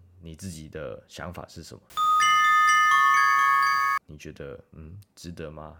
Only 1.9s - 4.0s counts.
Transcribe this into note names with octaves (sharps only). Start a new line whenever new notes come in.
D#6
A6 C7 F#7
D#6
A6 C7 F#7
C#6
G#6 C#7
C#6
G#6 C#7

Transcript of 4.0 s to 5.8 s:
你觉得嗯值得吗？